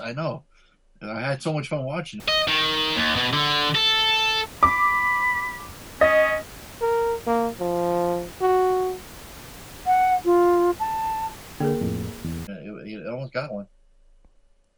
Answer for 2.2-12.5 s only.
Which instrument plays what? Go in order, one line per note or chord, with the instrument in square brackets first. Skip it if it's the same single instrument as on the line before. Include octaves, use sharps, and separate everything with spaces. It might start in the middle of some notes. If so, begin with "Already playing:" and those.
[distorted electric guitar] D#5
D#3
D#2
B2
D3
A4
[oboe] B5 [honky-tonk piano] D6
[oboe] C#4 [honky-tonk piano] D#5
[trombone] A#4
A#3
F3
F#4
[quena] F#5
F4
A5
[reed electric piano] D3 [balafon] A#3 G#4 A#4
[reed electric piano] F2 A2
E2